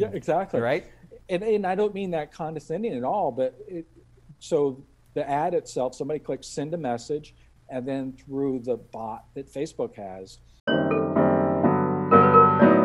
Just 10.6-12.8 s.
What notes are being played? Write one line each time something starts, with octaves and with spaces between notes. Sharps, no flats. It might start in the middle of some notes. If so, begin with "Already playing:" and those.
F#1 F#2 D#3 G3 C4 C#5
A4
F#1 F#2 D#3 G3 C4
G2 D3 F#3 B3
G2 D3 F#3 B3 A#4
B4
A#4
A2 F#3 B3 D#4 D5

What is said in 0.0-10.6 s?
Yeah, exactly. Right. And, and I don't mean that condescending at all, but it, so the ad itself, somebody clicks send a message, and then through the bot that Facebook has,